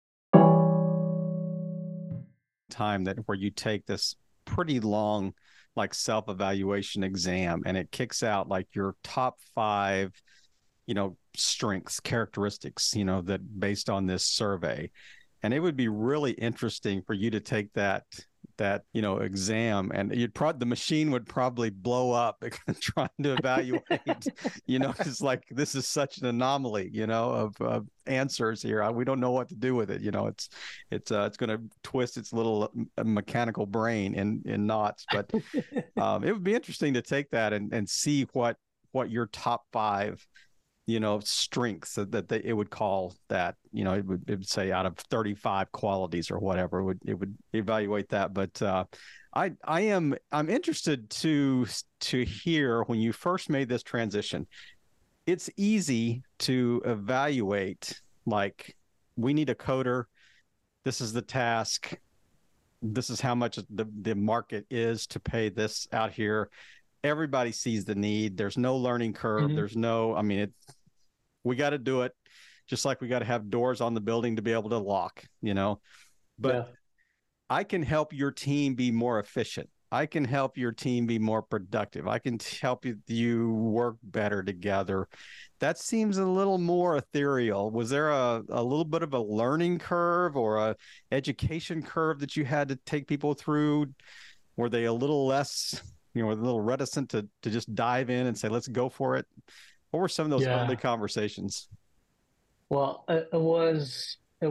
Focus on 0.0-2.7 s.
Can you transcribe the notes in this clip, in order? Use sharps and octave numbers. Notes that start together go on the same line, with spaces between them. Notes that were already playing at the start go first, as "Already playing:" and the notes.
E3 G3 C#5 D5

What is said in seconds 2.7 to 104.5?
time that where you take this pretty long like self evaluation exam and it kicks out like your top five you know strengths characteristics you know that based on this survey and it would be really interesting for you to take that that you know exam and you'd probably the machine would probably blow up trying to evaluate you know it's like this is such an anomaly you know of, of answers here. We don't know what to do with it you know it's it's uh, it's going to twist its little uh, mechanical brain in in knots but um, it would be interesting to take that and and see what what your top five you know strengths that they, it would call that you know it would, it would say out of 35 qualities or whatever it would it would evaluate that. But uh, i i am i'm interested to to hear when you first made this transition it's easy to evaluate like we need a coder this is the task this is how much the, the market is to pay this out here everybody sees the need. There's no learning curve. Mm-hmm. There's no, I mean, it, we got to do it just like we got to have doors on the building to be able to lock, you know. But yeah. I can help your team be more efficient. I can help your team be more productive. I can help you, you work better together. That seems a little more ethereal. Was there a, a little bit of a learning curve or a education curve that you had to take people through? Were they a little less you know, a little reticent to to just dive in and say, let's go for it? What were some of those yeah. early conversations? Well, it was it